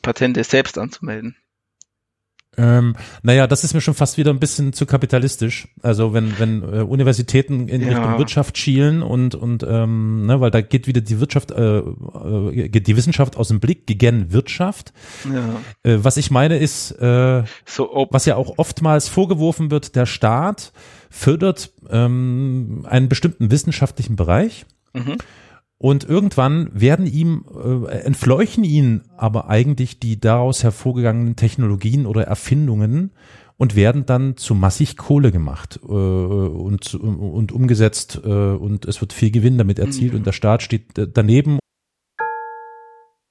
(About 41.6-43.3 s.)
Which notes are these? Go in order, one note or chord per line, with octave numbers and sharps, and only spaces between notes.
A#4 A5 F6 G#6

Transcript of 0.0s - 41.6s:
Patente selbst anzumelden. Ähm, naja, das ist mir schon fast wieder ein bisschen zu kapitalistisch. Also wenn, wenn äh, Universitäten in ja. Richtung Wirtschaft schielen und, und ähm, ne, weil da geht wieder die Wirtschaft, äh, äh, geht die Wissenschaft aus dem Blick gegen Wirtschaft. Ja. Äh, was ich meine ist, äh, so, was ja auch oftmals vorgeworfen wird, der Staat fördert ähm, einen bestimmten wissenschaftlichen Bereich. Mhm. Und irgendwann werden ihm, äh, entfleuchen ihn aber eigentlich die daraus hervorgegangenen Technologien oder Erfindungen und werden dann zu massig Kohle gemacht äh, und, und umgesetzt äh, und es wird viel Gewinn damit erzielt mhm. und der Staat steht daneben